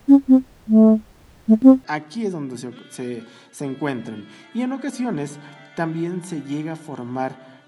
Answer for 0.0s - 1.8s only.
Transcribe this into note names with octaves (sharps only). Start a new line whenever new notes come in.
C#4
C4
A3
A3
C4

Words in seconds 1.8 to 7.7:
Aquí es donde se, se, se encuentran. Y en ocasiones también se llega a formar